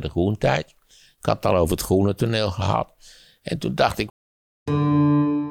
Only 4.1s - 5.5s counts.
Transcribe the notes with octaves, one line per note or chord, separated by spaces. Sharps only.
D3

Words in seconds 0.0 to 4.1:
de groentijd. Ik had het al over het groene toneel gehad. En toen dacht ik,